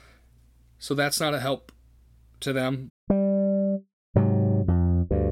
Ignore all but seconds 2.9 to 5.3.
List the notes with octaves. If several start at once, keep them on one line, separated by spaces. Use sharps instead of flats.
G3
G#2 C3 F#3
F2
D2 G2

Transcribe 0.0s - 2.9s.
So that's not a help to them,